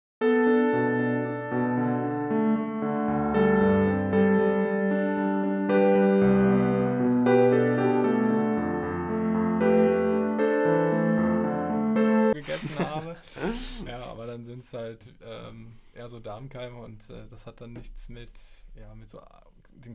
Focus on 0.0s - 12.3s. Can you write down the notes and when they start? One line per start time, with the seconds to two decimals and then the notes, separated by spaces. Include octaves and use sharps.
0.21 B3 A4
0.47 D4
0.73 B2
0.99 D4
1.26 D4
1.51 B2
1.77 D3
2.04 D4
2.30 A3
2.56 A3
2.82 D3
3.08 D2
3.34 G3 A4
3.61 G2
3.86 C4
4.13 G3 A4
4.39 G3
4.65 G3
4.91 D4
5.17 G3
5.43 D4
5.69 G3 G4 B4
5.95 G3
6.21 C2
6.47 B3
6.73 B3
7.00 B2
7.26 B2 G4 B4
7.52 D4 A4
7.78 B2 G4
8.04 A3 A4
8.30 D3
8.57 F2
8.83 F2
9.09 A3
9.34 F2
9.60 A3 G4 B4
9.87 A3
10.12 D4
10.39 D4 A4 C5
10.65 E3
10.92 A3
11.18 F2
11.44 D3
11.70 A3
11.96 A3 A4 C5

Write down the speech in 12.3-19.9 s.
gegessen habe. ja, aber dann sind es halt ähm, eher so Darmkeime und äh, das hat dann nichts mit, ja, mit so den